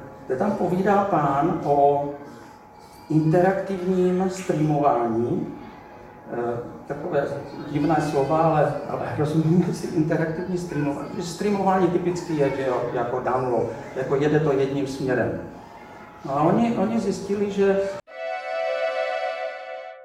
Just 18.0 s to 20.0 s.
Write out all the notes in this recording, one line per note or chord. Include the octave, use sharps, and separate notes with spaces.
C5 D5 E5 F#5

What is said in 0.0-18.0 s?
kde tam povídá pán o interaktivním streamování, eh, takové divné slova, ale, ale rozumíme si interaktivní streamování. Streamování typicky je, že jo, jako download, jako jede to jedním směrem. No a oni, oni zjistili, že